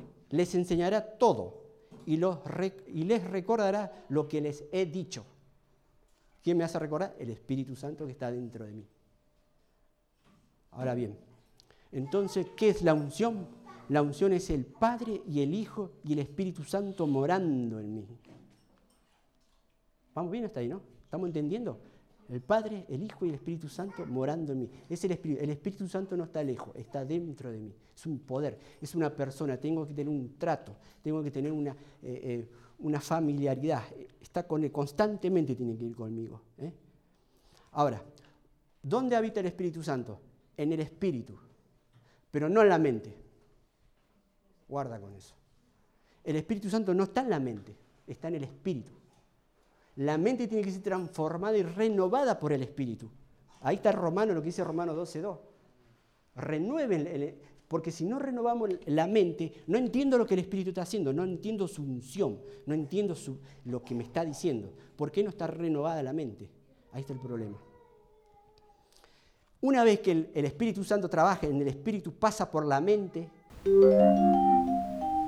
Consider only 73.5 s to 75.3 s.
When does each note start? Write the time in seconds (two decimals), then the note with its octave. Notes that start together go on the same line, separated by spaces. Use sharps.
73.65 G3 G4
73.82 G3 C5
73.91 D#5
73.99 C#4 F5
74.17 F4 F5
74.33 G3 G5
74.50 C4
74.67 G3 F5
74.84 C4 D#5
75.01 D#4 G5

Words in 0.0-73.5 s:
les enseñará todo y, les recordará lo que les he dicho. ¿Quién me hace recordar? El Espíritu Santo que está dentro de mí. Ahora bien, entonces, ¿qué es la unción? La unción es el Padre y el Hijo y el Espíritu Santo morando en mí. Vamos bien hasta ahí, ¿no? ¿Estamos entendiendo? El Padre, el Hijo y el Espíritu Santo morando en mí. Es el Espíritu. El Espíritu Santo no está lejos, está dentro de mí. Es un poder, es una persona. Tengo que tener un trato, tengo que tener una, eh, eh, familiaridad. Está con él, constantemente tiene que ir conmigo. ¿eh? Ahora, ¿dónde habita el Espíritu Santo? En el Espíritu, pero no en la mente. Guarda con eso. El Espíritu Santo no está en la mente, está en el Espíritu. La mente tiene que ser transformada y renovada por el Espíritu. Ahí está Romano, lo que dice Romano 12.2. Renueven, porque si no renovamos la mente, no entiendo lo que el Espíritu está haciendo, no entiendo su unción, no entiendo lo que me está diciendo. ¿Por qué no está renovada la mente? Ahí está el problema. Una vez que el, Espíritu Santo trabaja en el Espíritu, pasa por la mente,